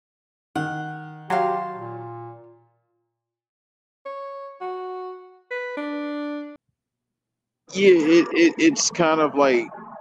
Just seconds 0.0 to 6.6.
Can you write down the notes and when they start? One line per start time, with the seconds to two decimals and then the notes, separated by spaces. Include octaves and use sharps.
0.55 D#3 F#5
1.30 F#3 G4 F5 A5 C6
1.76 A#2
4.06 C#5
4.61 F#4
5.51 B4
5.77 D4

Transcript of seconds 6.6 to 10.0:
Yeah, it, it it's kind of like